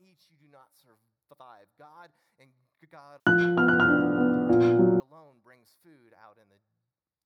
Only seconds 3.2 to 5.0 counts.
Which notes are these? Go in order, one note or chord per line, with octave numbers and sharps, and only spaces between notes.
F3 F#6
B3 F6
F#6
F6
D4
B3
A#2
F#3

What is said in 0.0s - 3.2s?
eat, you do not survive. God and God